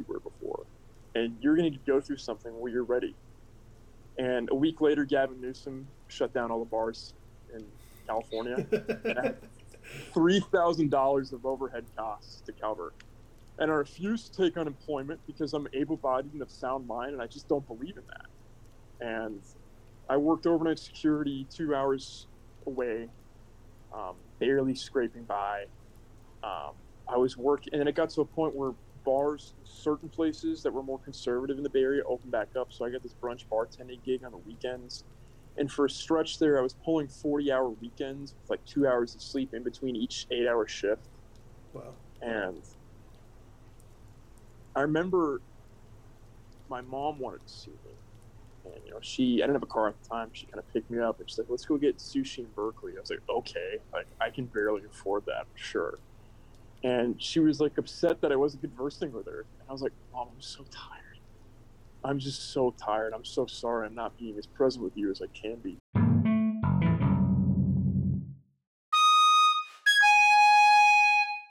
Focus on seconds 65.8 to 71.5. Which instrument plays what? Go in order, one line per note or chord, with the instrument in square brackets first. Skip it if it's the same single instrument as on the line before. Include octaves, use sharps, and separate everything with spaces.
[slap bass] E1 G#2 C3 A#3
A3
F#1
E2 A2 E3
F#1 C2 C#3
[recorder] D#6
G#6
G#5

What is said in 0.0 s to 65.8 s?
you were before, and you're going to go through something where you're ready." And a week later, Gavin Newsom shut down all the bars in California. and had three thousand dollars of overhead costs to cover. And I refuse to take unemployment because I'm able-bodied and of sound mind, and I just don't believe in that. And I worked overnight security two hours away, um, barely scraping by. Um, I was working, and then it got to a point where bars, certain places that were more conservative in the Bay Area, opened back up. So I got this brunch bartending gig on the weekends. And for a stretch there, I was pulling 40 hour weekends with like two hours of sleep in between each eight hour shift. Wow. And I remember my mom wanted to see me. And, you know, she, I didn't have a car at the time. She kind of picked me up and she's like, let's go get sushi in Berkeley. I was like, okay, like, I can barely afford that, sure. And she was like upset that I wasn't conversing with her. And I was like, Mom, I'm so tired. I'm just so tired. I'm so sorry I'm not being as present with you as I can be.